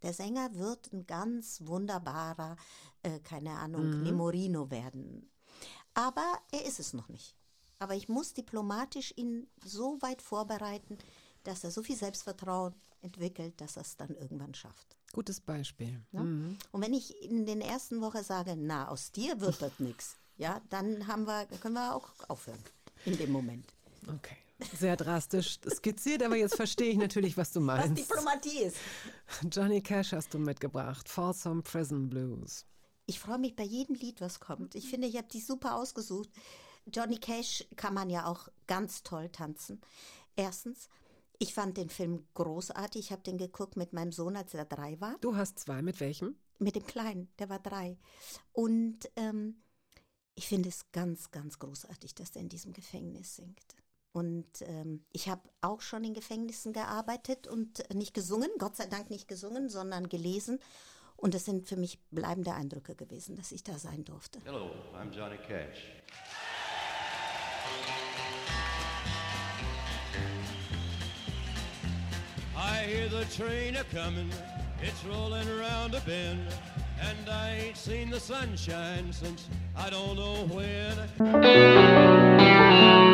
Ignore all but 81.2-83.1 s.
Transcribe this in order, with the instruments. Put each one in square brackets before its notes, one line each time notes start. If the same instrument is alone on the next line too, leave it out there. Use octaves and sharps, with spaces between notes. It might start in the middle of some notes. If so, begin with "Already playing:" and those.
Already playing: [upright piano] A3
D4
[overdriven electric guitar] B3
[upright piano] B2
[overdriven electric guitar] F#3 [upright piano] G4
[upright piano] D4
B2
[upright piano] E3 [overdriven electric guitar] G3
[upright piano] A4
[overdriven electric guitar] F#3
[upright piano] A3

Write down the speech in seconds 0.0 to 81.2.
Der Sänger wird ein ganz wunderbarer, äh, keine Ahnung, Nemorino werden. Aber er ist es noch nicht. Aber ich muss diplomatisch ihn so weit vorbereiten, dass er so viel Selbstvertrauen entwickelt, dass er es dann irgendwann schafft. Gutes Beispiel. Ne? Und wenn ich in den ersten Woche sage, na, aus dir wird das nichts, ja, dann haben wir, können wir auch aufhören in dem Moment. Okay. Sehr drastisch skizziert, aber jetzt verstehe ich natürlich, was du Was meinst. Diplomatie ist. Johnny Cash hast du mitgebracht. Folsom Prison Blues. Ich freue mich bei jedem Lied, was kommt. Ich finde, ich habe die super ausgesucht. Johnny Cash kann man ja auch ganz toll tanzen. Erstens, ich fand den Film großartig. Ich habe den geguckt mit meinem Sohn, als er drei war. Du hast zwei. Mit welchem? Mit dem Kleinen, der war drei. Und ähm, ich finde es ganz, ganz großartig, dass er in diesem Gefängnis singt. Und ähm, ich habe auch schon in Gefängnissen gearbeitet und nicht gesungen, Gott sei Dank nicht gesungen, sondern gelesen. Und es sind für mich bleibende Eindrücke gewesen, dass ich da sein durfte. Hello, I'm Johnny Cash. I hear the train a comin', it's rolling around a bend, and I ain't seen the sunshine since I don't know when.